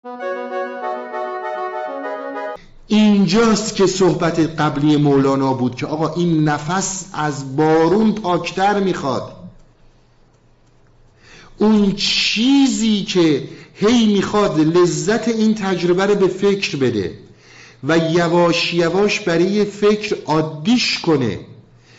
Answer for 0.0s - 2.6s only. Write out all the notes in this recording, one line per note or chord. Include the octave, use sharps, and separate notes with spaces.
B3
F#4 C#5 F#5
B3
F#4 C#5 F#5
B3
F#4 A4 D#5 F#5
B3
F#4 A4 D#5 F#5
F#4
A4 D#5 F#5
F#4
A4 D#5 F#5
C#4
G#4 B4 D#5
C#4
G#4 B4 D#5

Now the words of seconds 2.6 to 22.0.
اینجاست که صحبت قبلی مولانا بود که آقا این نفس از بارون پاکتر می‌خواد. اون چیزی که هی می‌خواد لذت این تجربه رو به فکر بده و یواش یواش برای فکر عادیش کنه